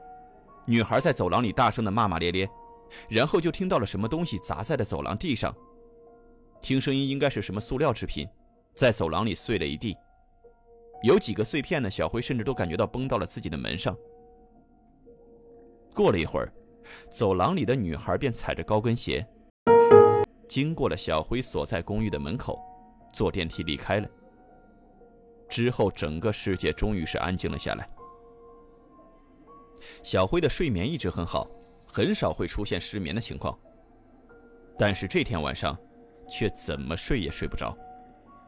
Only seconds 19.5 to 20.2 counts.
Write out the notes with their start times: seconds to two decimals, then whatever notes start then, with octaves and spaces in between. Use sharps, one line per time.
19.67 A#3 A#4
19.91 A#3 G#4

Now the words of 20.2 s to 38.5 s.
经过了小辉所在公寓的门口，坐电梯离开了。之后，整个世界终于是安静了下来。小辉的睡眠一直很好，很少会出现失眠的情况。但是这天晚上，却怎么睡也睡不着。